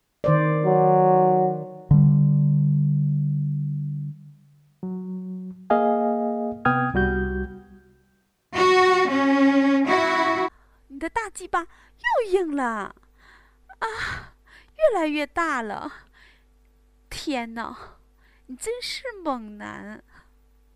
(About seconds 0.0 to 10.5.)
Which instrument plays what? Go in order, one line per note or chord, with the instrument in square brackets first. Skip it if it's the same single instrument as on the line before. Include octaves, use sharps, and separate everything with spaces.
[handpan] D#3 C5 D5
[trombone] F#3
[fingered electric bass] D3 G3
[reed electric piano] F#3
A#3 G#4 D#5 F5 G#5
C3 B3 G5 D#6 F6 G#6
C2 G3 F#4 G6
[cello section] F#4
C#4
E4 F#4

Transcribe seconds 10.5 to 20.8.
你的大鸡巴又硬了！啊，越来越大了！天哪！”你真是猛男，